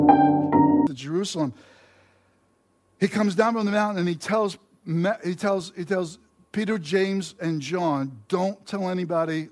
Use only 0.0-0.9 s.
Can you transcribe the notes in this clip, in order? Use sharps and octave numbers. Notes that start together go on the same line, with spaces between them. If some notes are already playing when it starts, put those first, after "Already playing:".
Already playing: G1 F#2 D3
G5
G1 F#2 D3 A#5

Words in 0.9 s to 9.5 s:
at Jerusalem. He comes down from the mountain and he tells, he tells, he tells Peter, James, and John, don't tell anybody